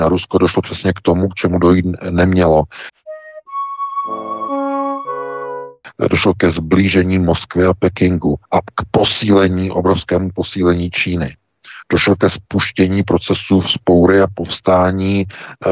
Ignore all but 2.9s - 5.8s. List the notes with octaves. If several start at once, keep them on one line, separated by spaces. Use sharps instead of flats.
D#5
C#6
F2 A2
C#4
C#3 B4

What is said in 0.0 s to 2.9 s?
na Rusko došlo přesně k tomu, k čemu dojít nemělo.